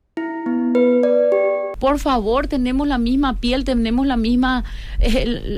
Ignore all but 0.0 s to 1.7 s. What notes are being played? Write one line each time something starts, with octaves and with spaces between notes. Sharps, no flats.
E4
B3
B4
D5
G4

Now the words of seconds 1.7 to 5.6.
Por favor, tenemos la misma piel, tenemos la misma, eh,